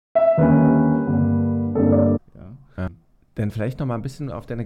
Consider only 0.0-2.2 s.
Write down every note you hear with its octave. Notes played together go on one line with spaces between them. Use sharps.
E5
D#2 D3 G3 A#3 C#4 B4
G2 D3 G3 A#3 D4
G2 D3 G3 A#3 D4 A4
D5